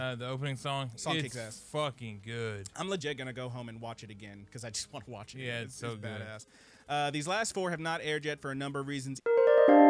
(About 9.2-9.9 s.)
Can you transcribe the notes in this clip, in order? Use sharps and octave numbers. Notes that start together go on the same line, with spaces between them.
A#4
C5
D5
D#5
D4 G4 F5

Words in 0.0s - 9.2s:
uh, the opening song. Song it's kicks ass. fucking good. I'm legit gonna go home and watch it again because I just want to watch it. Yeah, again. it's so good. badass. Uh, these last four have not aired yet for a number of reasons.